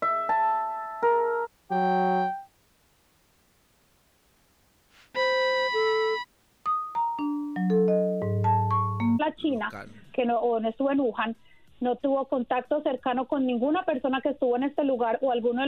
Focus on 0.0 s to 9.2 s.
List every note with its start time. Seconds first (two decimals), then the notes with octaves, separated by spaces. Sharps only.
0.02 E5
0.29 A5
1.03 A#4
1.71 F#3 G5
5.16 C5 B5
5.74 A4
6.66 D#6
6.95 A#5
7.19 D4
7.56 F#3
7.70 A4
7.88 D#5
8.22 G#2
8.44 A5
8.71 C#6
9.00 A#3